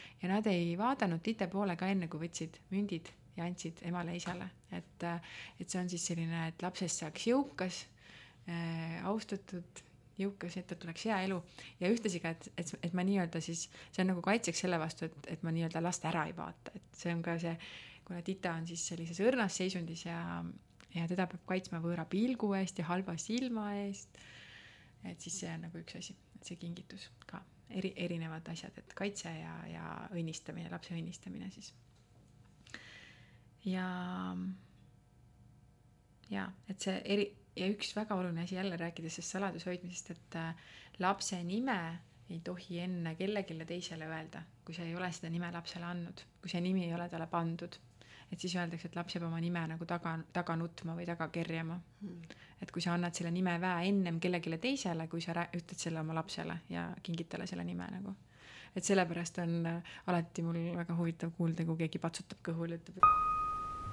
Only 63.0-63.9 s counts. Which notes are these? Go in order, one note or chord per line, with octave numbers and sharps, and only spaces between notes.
D#6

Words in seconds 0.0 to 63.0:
ja nad ei vaadanud tite poole ka enne, kui võtsid mündid ja andsid emale-isale, et, et see on siis selline, et lapsest saaks jõukas äh,, austatud jõukas, et tal tuleks hea elu. Ja ühtlasi ka, et, et, et ma nii-öelda siis, see on nagu kaitseks selle vastu, et, et ma nii-öelda last ära ei vaata, et see on ka see, kuna tita on siis sellises õrnas seisundis ja, ja teda peab kaitsma võõra pilgu eest ja halva silma eest. et siis see on nagu üks asi, see kingitus ka, eri, erinevad asjad, et kaitse ja, ja õnnistamine, lapse õnnistamine siis. ja, ja et see eri ja üks väga oluline asi jälle rääkides sellest saladuse hoidmisest, et äh, lapse nime ei tohi enne kellelegi teisele öelda, kui sa ei ole seda nime lapsele andnud, kui see nimi ei ole talle pandud. Et siis öeldakse, et laps jääb oma nime nagu taga, taga nutma või taga kerjama. Hmm.. et kui sa annad selle nime väe ennem kellelegi teisele, kui sa ütled selle oma lapsele ja kingid talle selle nime nagu. Et sellepärast on äh, alati mul väga huvitav kuulda, kui keegi patsutab kõhul ja ütleb,